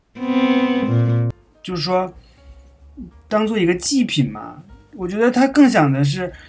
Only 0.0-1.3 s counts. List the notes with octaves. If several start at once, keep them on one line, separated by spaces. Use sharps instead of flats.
B3 C4
A#2